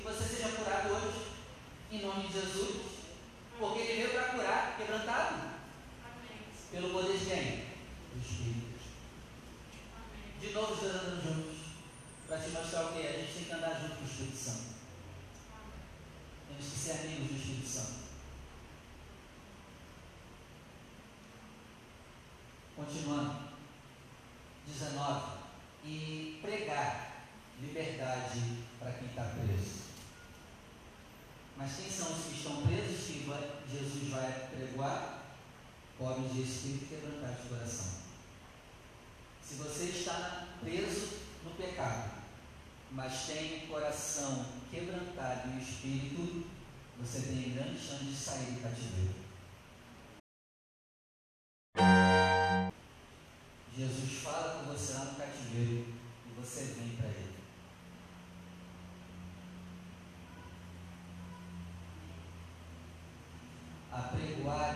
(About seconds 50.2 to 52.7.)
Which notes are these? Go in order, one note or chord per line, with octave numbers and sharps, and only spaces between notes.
F#2 F#3 A#4 G5 G6